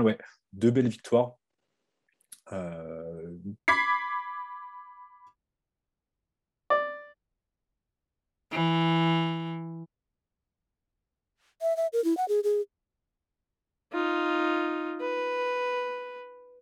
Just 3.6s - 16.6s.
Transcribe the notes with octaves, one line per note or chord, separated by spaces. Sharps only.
B5 D6 G#6 B6 C7
D5
E3
E5
E5
A#4
E4
F#5
G#4
G#4
D#4 F4
B4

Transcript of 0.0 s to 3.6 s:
ouais, deux belles victoires. Euh,